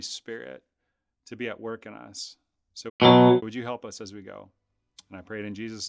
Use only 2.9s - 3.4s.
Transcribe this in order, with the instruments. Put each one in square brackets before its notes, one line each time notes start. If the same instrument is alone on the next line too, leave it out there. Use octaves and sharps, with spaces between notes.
[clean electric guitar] B2 F#3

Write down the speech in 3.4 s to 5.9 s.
would you help us as we go? And I pray it in Jesus'